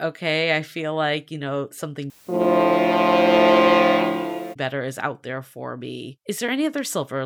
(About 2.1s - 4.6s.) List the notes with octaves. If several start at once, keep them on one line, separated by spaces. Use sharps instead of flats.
D2 A2 F3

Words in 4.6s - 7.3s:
better is out there for me. Is there any other silver